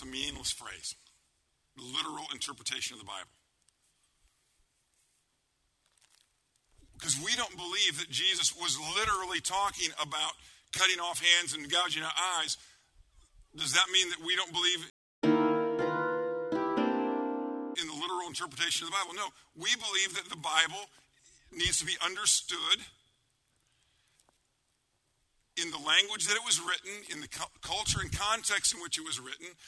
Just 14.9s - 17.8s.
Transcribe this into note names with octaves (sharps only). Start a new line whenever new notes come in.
D#3 A#3 E4 A#4
F4 B4 A#5
E4 G4
A#3 C4 D4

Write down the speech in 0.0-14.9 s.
a meaningless phrase. Literal interpretation of the Bible. Because we don't believe that Jesus was literally talking about cutting off hands and gouging out eyes. Does that mean that we don't believe